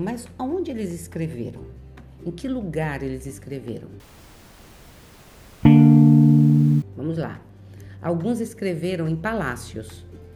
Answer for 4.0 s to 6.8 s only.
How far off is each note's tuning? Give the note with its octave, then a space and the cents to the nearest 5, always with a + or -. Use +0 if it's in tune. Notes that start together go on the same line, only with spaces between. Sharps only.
D3 +0 A#3 -25 D4 +0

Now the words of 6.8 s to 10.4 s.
Vamos lá. Alguns escreveram em palácios,